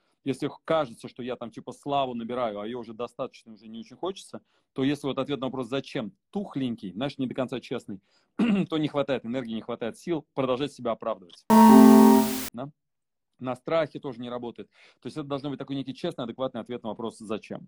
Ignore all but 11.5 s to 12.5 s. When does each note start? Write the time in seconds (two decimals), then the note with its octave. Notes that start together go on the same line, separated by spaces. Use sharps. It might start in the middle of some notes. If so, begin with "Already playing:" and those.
Already playing: A3 A#5
11.68 C3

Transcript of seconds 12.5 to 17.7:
Да? На страхе тоже не работает. То есть это должно быть такой некий честный, адекватный ответ на вопрос «зачем?».